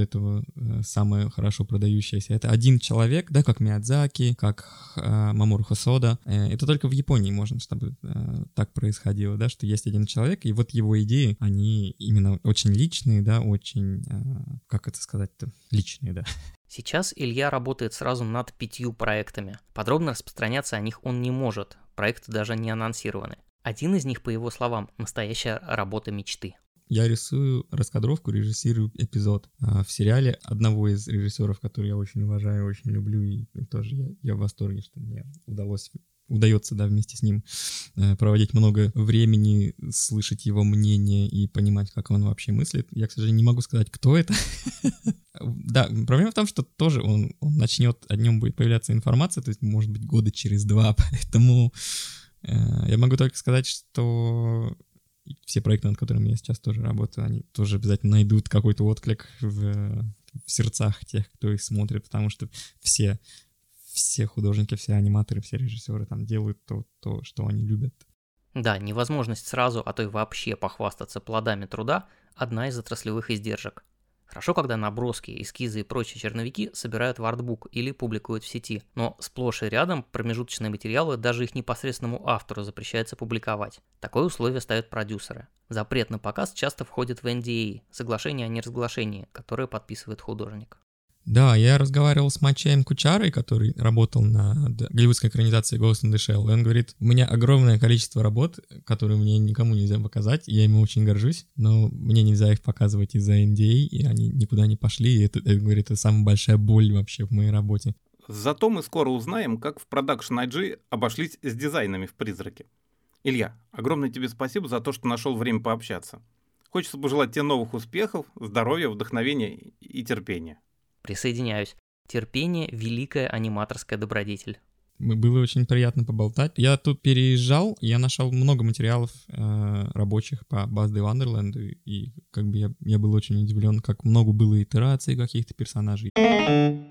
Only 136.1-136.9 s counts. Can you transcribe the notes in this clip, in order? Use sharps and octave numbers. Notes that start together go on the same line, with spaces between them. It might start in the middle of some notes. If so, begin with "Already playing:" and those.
A3
A#3
G#3
D#4
D3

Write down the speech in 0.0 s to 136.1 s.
этого э, самое хорошо продающееся. Это один человек, да, как Миядзаки, как э, Мамору Хосода. Э, это только в Японии можно, чтобы э, так происходило, да, что есть один человек, и вот его идеи, они именно очень личные, да, очень, э, как это сказать-то, личные, да. Сейчас Илья работает сразу над пятью проектами. Подробно распространяться о них он не может, проекты даже не анонсированы. Один из них, по его словам, настоящая работа мечты. Я рисую раскадровку, режиссирую эпизод а, в сериале одного из режиссеров, который я очень уважаю, очень люблю, и тоже я, я в восторге, что мне удалось удается, да, вместе с ним э, проводить много времени, слышать его мнение и понимать, как он вообще мыслит. Я, к сожалению, не могу сказать, кто это. Да, проблема в том, что тоже он, он начнет, о нем будет появляться информация, то есть, может быть, года через два, поэтому э, я могу только сказать, что все проекты, над которыми я сейчас тоже работаю, они тоже обязательно найдут какой-то отклик в, в сердцах тех, кто их смотрит, потому что все все художники, все аниматоры, все режиссеры там делают то, то, что они любят. Да, невозможность сразу, а то и вообще похвастаться плодами труда– одна из отраслевых издержек. Хорошо, когда наброски, эскизы и прочие черновики собирают в артбук или публикуют в сети, но сплошь и рядом промежуточные материалы даже их непосредственному автору запрещается публиковать. Такое условие ставят продюсеры. Запрет на показ часто входит в NDA– соглашение о неразглашении, которое подписывает художник. Да, я разговаривал с Мачаем Кучарой, который работал над голливудской экранизацией Ghost in the Shell, и он говорит, у меня огромное количество работ, которые мне никому нельзя показать, я ими очень горжусь, но мне нельзя их показывать из-за NDA, и они никуда не пошли, и это, это, говорит, это самая большая боль вообще в моей работе. Зато мы скоро узнаем, как в Production IG обошлись с дизайнами в «Призраке». Илья, огромное тебе спасибо за то, что нашел время пообщаться. Хочется пожелать тебе новых успехов, здоровья, вдохновения и терпения. Присоединяюсь. Терпение– великая аниматорская добродетель. Было очень приятно поболтать. Я тут переезжал, я нашел много материалов э, рабочих по Buzz the и, и как бы я, я был очень удивлен, как много было итераций каких-то персонажей.